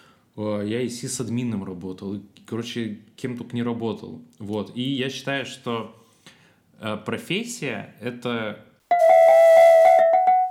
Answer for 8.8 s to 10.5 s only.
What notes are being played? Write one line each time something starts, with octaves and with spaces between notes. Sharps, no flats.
F5
E5
F#5
G5
F#5
F#5
E5
F#5
F#5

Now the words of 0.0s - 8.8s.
я и сисадмином работал. И, короче, кем только не работал. Вот. И я считаю, что профессия— это